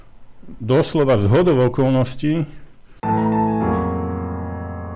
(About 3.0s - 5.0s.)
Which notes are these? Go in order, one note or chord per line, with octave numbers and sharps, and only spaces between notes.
A2 E3 A3 A5
A#5
A5
G#5
F2 C#3 F#3 A#3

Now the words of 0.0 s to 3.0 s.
doslova z hodov okolností,